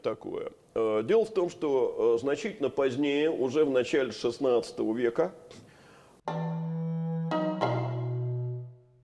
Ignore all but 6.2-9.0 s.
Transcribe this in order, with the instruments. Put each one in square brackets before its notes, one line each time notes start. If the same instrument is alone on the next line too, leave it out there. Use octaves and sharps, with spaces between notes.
[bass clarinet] E3 [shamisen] D4
[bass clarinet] F#3 [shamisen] D#4
[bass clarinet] B2 [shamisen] E4 E5 F5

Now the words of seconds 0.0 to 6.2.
такое? Э, дело в том, что э, значительно позднее, уже в начале XVI века,